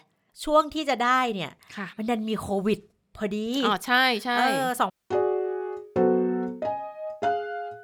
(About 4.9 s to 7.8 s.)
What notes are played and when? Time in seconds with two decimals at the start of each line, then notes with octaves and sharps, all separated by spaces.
5.10 F#4 G#4 D5
5.96 F#3 B3 F#4 A4 C5
6.62 D#5 G#5
7.22 G#4 F5 F#6